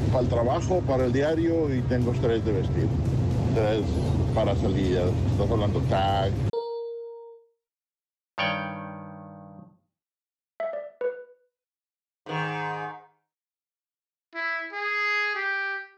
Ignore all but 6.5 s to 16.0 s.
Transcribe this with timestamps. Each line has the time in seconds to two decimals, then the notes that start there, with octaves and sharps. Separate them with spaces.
6.53 A#4
8.38 G2 D#3 C#5 D5 G5
10.60 E5
10.73 D5
11.01 B4
12.26 G#2 D#3
14.35 E4
14.72 G#4
15.35 G4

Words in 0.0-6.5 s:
el trabajo, para el diario, y tengo tres de vestir. Tres para salidas. Estás hablando tag,